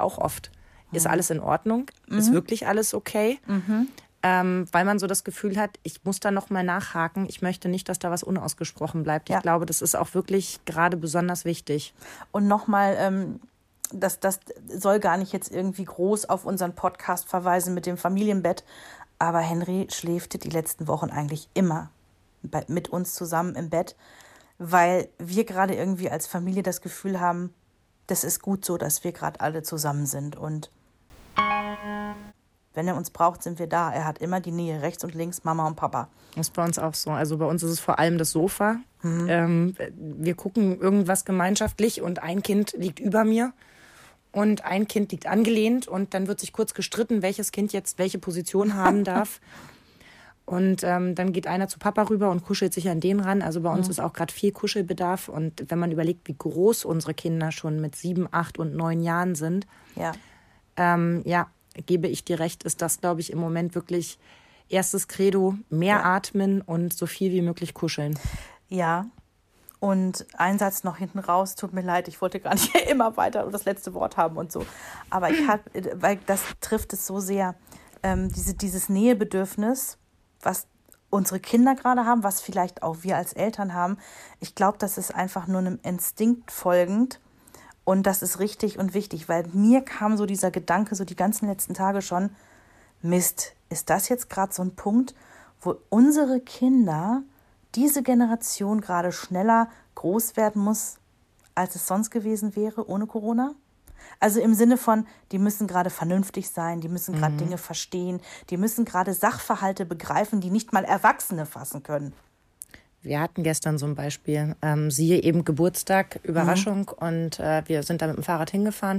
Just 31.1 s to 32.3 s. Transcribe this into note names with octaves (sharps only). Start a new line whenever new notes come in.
G#3 C#6
G#5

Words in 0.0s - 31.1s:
auch oft. Ist alles in Ordnung? Mhm. Ist wirklich alles okay? Ähm, weil man so das Gefühl hat, ich muss da noch mal nachhaken. Ich möchte nicht, dass da was unausgesprochen bleibt. Ja. Ich glaube, das ist auch wirklich gerade besonders wichtig. Und nochmal, ähm, das, das soll gar nicht jetzt irgendwie groß auf unseren Podcast verweisen mit dem Familienbett. Aber Henry schläfte die letzten Wochen eigentlich immer bei, mit uns zusammen im Bett, weil wir gerade irgendwie als Familie das Gefühl haben, das ist gut so, dass wir gerade alle zusammen sind. Und